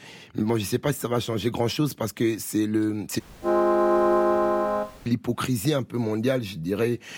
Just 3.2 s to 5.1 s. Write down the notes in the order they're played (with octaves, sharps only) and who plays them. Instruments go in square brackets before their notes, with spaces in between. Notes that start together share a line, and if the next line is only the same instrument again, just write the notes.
[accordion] G#3 C4 [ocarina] F4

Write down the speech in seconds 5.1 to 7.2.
l'hypocrisie un peu mondiale, je dirais,